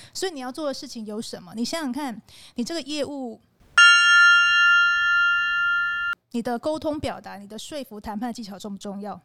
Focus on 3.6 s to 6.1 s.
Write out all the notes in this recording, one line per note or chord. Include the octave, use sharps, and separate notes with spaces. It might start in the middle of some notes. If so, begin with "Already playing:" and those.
F6 A6 F7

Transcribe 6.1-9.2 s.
你的沟通表达、你的说服谈判技巧重不重要？